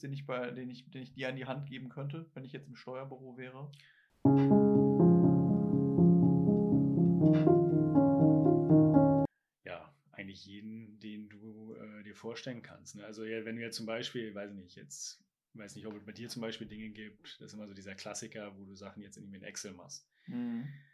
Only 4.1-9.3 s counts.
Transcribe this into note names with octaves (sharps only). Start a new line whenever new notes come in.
C#3
G#3
C#3
F3
C#3
G#3
C#3
F3
C#3
G#3
C#3
F3
D#3
F4
D#3
C#4
D#3
F4
D#3
C#4